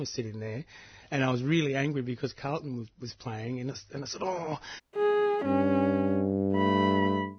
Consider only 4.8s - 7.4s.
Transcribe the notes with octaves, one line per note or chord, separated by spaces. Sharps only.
G#4
G2 C#4
A3 B5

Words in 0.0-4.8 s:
was sitting there, and I was really angry because Carlton was, was playing, and I, s- and I said, "Oh,